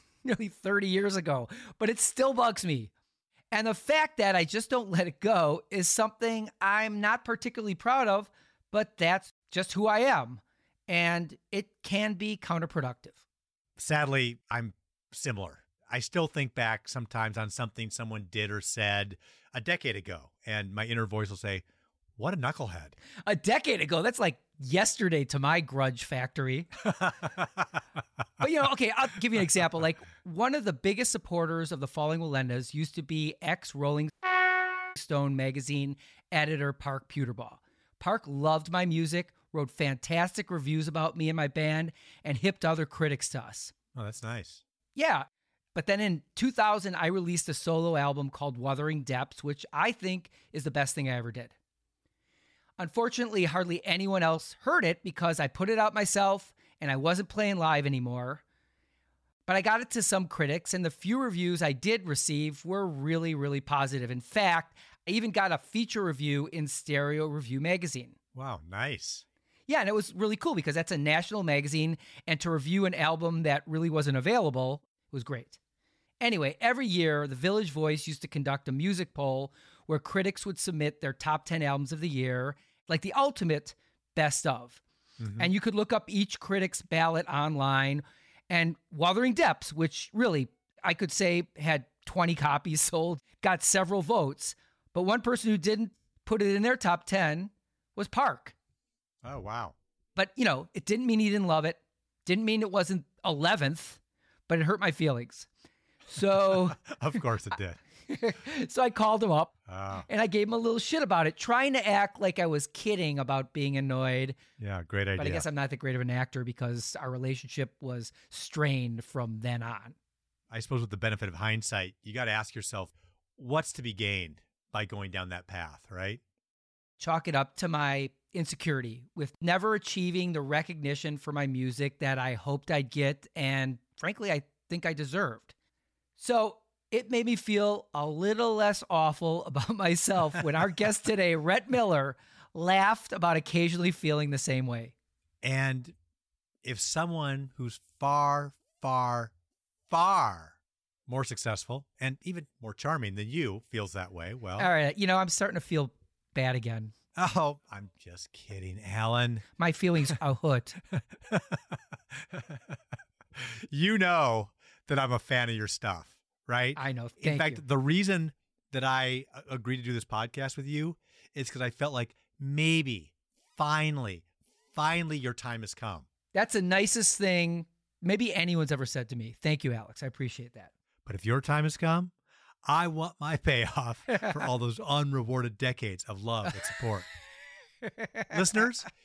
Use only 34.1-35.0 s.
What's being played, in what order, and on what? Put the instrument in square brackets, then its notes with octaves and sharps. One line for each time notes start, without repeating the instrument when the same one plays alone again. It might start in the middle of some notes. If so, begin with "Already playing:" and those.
[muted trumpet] F#4